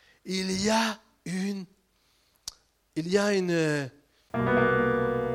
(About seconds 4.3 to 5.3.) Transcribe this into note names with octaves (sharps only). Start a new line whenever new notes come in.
B2 A#3
C2
B3
A#3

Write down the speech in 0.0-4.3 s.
il y a une, il y a une,